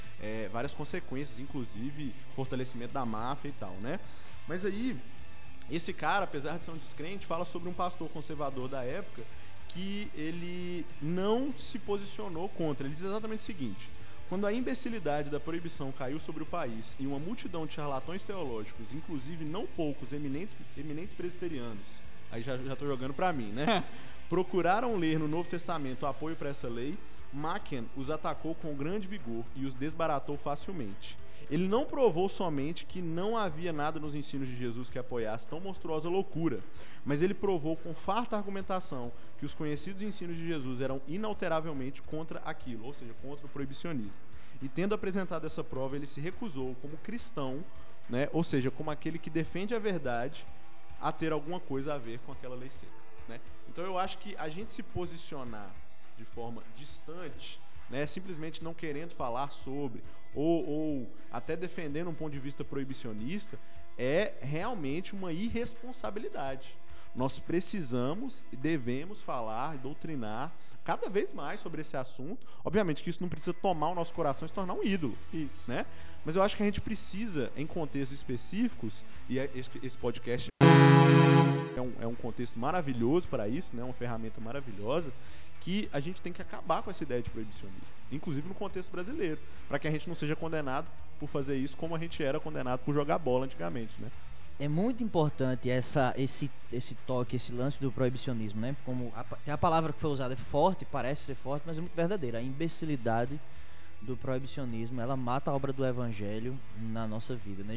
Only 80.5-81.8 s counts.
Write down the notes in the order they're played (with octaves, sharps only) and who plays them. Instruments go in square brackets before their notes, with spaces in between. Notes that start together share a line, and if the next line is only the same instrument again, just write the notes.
[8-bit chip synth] C#3 E3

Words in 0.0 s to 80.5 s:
é, várias consequências, inclusive fortalecimento da máfia e tal, né? Mas aí, esse cara, apesar de ser um descrente, fala sobre um pastor conservador da época que ele não se posicionou contra. Ele diz exatamente o seguinte: quando a imbecilidade da proibição caiu sobre o país e uma multidão de charlatões teológicos, inclusive não poucos eminentes, eminentes presbiterianos, aí já, já tô jogando pra mim, né? Procuraram ler no Novo Testamento o apoio para essa lei, Machen os atacou com grande vigor e os desbaratou facilmente. Ele não provou somente que não havia nada nos ensinos de Jesus que apoiasse tão monstruosa loucura, mas ele provou com farta argumentação que os conhecidos ensinos de Jesus eram inalteravelmente contra aquilo, ou seja, contra o proibicionismo. E tendo apresentado essa prova, ele se recusou como cristão, né, ou seja, como aquele que defende a verdade, a ter alguma coisa a ver com aquela lei seca. Né? Então eu acho que a gente se posicionar de forma distante, né, simplesmente não querendo falar sobre, ou, ou até defendendo um ponto de vista proibicionista, é realmente uma irresponsabilidade. Nós precisamos e devemos falar e doutrinar cada vez mais sobre esse assunto. Obviamente que isso não precisa tomar o nosso coração e se tornar um ídolo Isso. né? Mas eu acho que a gente precisa, em contextos específicos, e é- esse esse podcast